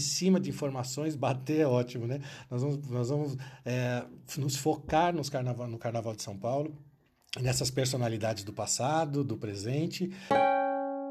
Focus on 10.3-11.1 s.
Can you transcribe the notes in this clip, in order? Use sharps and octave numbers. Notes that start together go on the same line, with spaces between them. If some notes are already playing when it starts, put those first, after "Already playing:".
C#4 G5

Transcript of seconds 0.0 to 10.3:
cima de informações, bater é ótimo, né? Nós vamos, nós vamos é, nos focar nos carnaval, no Carnaval de São Paulo nessas personalidades do passado, do presente,